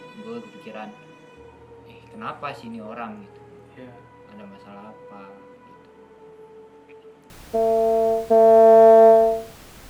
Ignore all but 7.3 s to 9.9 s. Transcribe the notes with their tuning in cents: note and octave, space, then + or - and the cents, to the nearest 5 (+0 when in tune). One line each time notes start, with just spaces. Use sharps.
A3 +35
A3 +35